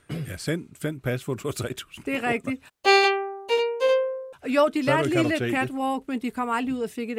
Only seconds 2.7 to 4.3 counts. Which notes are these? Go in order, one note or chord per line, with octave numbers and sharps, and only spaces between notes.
G4
A#4
C5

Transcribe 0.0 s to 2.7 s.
Ja, send, send pasfoto for 3.000 Det er rigtigt.